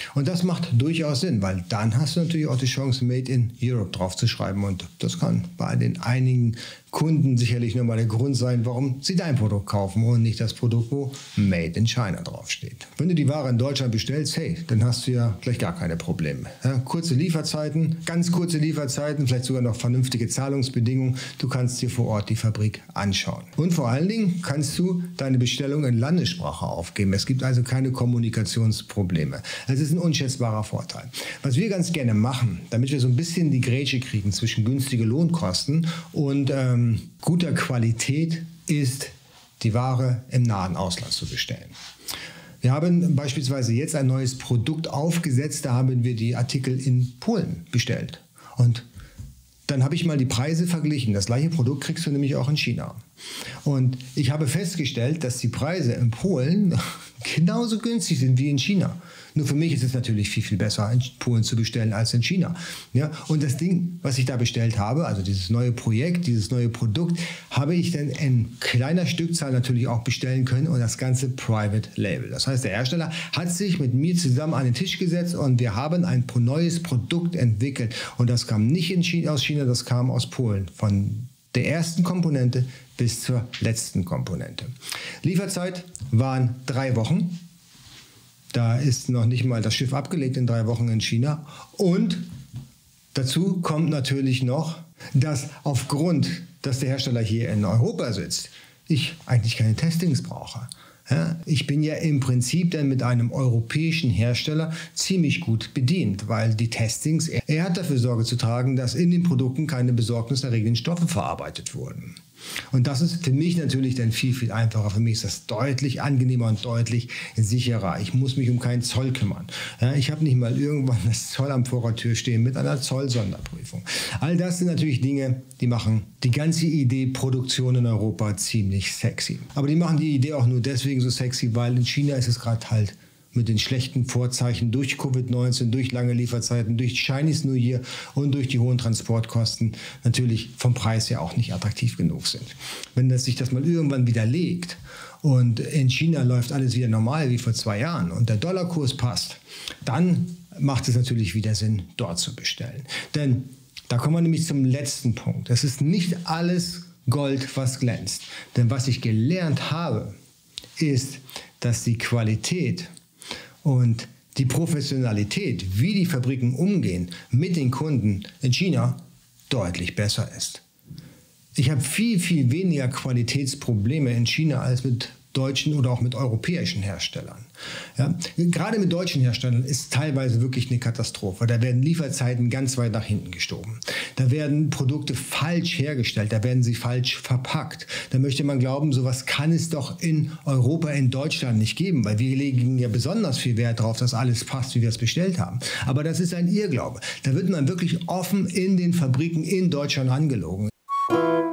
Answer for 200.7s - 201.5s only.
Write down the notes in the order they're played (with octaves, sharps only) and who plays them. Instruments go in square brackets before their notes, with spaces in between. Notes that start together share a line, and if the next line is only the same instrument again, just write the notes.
[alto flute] C#6
[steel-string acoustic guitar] E3 F4 [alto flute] E4